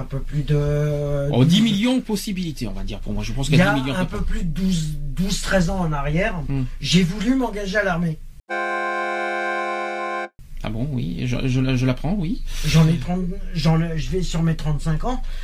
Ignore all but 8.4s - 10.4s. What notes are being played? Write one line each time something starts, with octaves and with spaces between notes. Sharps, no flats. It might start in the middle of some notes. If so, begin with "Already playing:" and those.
G#3 F4 C5 F#5 G5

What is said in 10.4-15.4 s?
Ah bon, oui, je, je, je l'apprends, oui. J'en ai 30, j'en ai- je vais sur mes 35 ans.